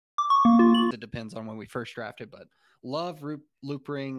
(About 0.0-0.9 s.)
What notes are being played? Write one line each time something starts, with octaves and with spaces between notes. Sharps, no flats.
D6
C#6
A#3
F4
F#7